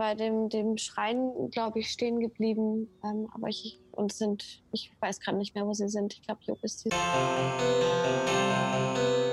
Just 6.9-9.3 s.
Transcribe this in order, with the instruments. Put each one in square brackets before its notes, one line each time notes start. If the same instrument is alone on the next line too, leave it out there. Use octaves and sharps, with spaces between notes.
[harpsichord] F3 F4 A4
C3
C3
B3
F3
C3
G3 F4 A4
C3
C3
B3